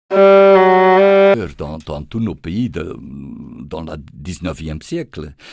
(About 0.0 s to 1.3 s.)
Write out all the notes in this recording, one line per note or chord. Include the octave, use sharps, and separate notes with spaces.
G3
F#3
G3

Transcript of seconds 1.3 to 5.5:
dans, dans tous nos pays de, dans le 19e siècle.